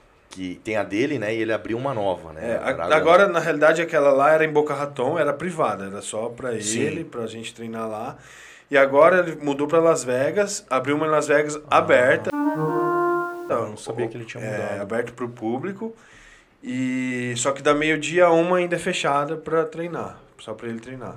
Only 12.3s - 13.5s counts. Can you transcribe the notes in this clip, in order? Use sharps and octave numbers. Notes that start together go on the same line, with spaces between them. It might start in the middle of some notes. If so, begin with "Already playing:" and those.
D4
D#4
D#3
F4